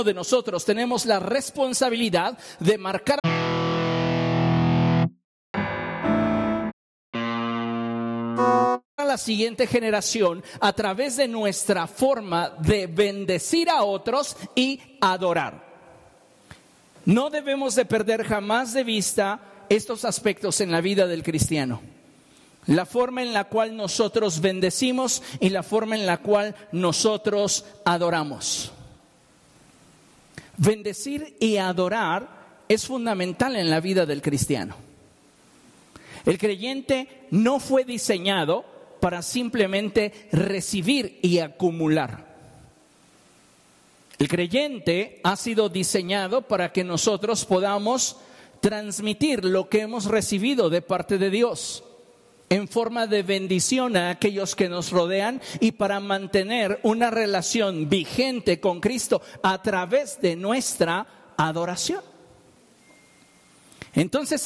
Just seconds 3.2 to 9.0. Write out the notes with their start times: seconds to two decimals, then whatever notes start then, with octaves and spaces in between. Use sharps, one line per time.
3.25 B2 E3
5.54 G#1 E2
6.04 A1 A3 D4 E4
7.15 A#2
8.37 B3 F#4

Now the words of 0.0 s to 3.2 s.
de nosotros tenemos la responsabilidad de marcar